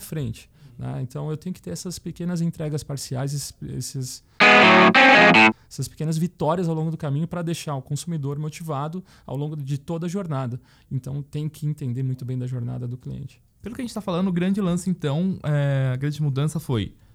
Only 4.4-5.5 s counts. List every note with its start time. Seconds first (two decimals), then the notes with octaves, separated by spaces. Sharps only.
4.41 G#3 B3
4.63 A2 F#3
4.95 C4 C#4
5.15 F2 G#3
5.35 A2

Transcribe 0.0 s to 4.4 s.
frente. Né? Então eu tenho que ter essas pequenas entregas parciais, esses,